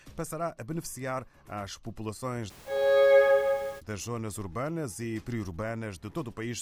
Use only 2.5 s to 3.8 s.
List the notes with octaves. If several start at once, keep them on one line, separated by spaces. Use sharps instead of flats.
G#4 C#5